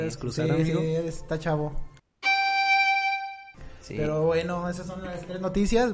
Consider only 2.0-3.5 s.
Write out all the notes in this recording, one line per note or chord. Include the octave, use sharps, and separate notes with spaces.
G5